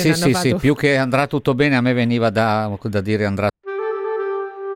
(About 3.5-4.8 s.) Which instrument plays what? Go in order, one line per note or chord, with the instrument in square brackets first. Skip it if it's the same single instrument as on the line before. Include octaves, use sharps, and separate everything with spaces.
[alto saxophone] G4
A4
G4
A4
G4
G4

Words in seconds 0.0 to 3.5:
Sì, sì, sì, più che andrà tutto bene, a me veniva da, da dire andrà